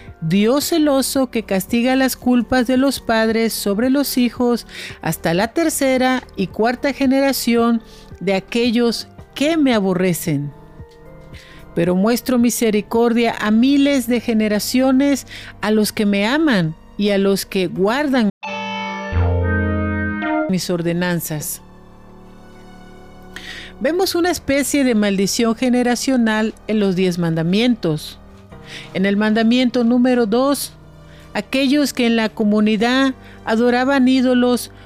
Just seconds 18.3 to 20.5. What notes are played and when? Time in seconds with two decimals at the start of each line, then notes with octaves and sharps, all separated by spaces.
18.44 G3 A#4 D5 A5
19.12 F2
19.42 G#3 D#4
20.22 D#4 F5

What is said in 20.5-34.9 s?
mis ordenanzas. Vemos una especie de maldición generacional en los diez mandamientos. En el mandamiento número 2, aquellos que en la comunidad adoraban ídolos